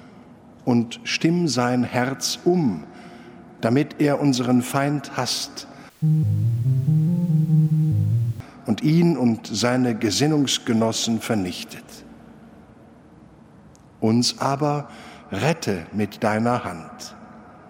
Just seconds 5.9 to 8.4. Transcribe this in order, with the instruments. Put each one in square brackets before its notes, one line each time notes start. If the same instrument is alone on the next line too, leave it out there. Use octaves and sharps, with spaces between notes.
[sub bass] D#3
G#2
A#2
C3
D#3
F3
D#3
D#3
D#3
G#2
A#2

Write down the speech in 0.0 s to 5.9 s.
und stimm sein Herz um, damit er unseren Feind hasst